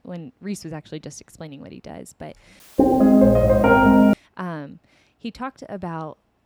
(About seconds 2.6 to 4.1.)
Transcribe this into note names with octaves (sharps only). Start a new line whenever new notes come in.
C4 C5
G#3 G#4
A#1 C5
D#5
G#2
C5
C4 A#4
G#3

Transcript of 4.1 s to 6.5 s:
um, he talked about